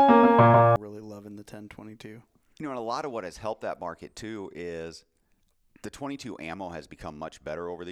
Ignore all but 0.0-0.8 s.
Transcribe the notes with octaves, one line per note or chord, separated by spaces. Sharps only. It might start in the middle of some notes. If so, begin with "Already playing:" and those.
Already playing: C#4 G#5
A#3
A#3
A#2
A#2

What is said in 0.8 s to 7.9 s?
really loving the 1022. you know and a lot of what has helped that market too is the 22 ammo has become much better over the